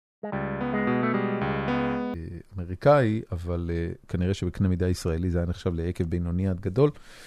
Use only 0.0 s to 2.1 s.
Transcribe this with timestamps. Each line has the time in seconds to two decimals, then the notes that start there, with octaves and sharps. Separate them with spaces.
0.23 G#3
0.32 C#2 G3
0.61 B3
0.73 G#3
0.87 B2
1.03 A3
1.14 G3 G#3
1.41 C#2
1.68 B3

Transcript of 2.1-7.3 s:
אמריקאי, אבל אה, כנראה שבקנה מידה ישראלי זה היה נחשב ליקב בינוני עד גדול.